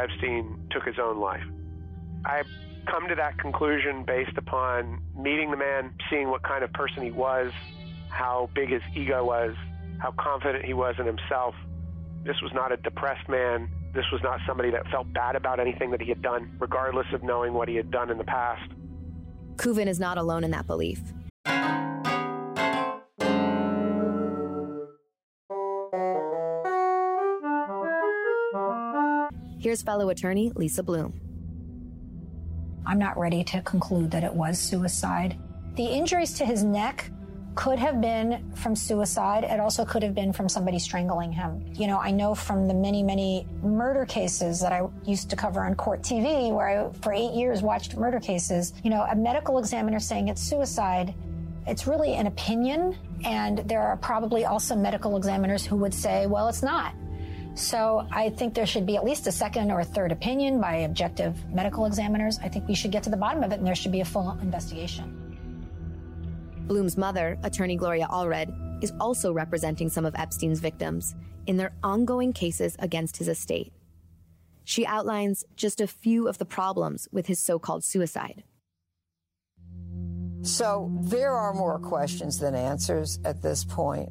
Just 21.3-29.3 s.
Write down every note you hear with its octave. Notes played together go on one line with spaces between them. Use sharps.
C#4 F#4 B4 C5 F5 G5
D#3 G#3 D#4
B3 G4 G#4 C#5
A3 C#4 C5 F#5
C4
F#2 D3 G#3 A4 C5
G3
F#3
D#3
E3
F#4
G4
D4
G3
E4
G#4
A#4
G3
A#3
D4